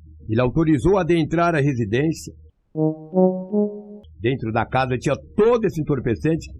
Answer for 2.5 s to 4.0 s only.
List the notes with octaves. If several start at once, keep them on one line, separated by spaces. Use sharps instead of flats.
D#3
F#3
G#3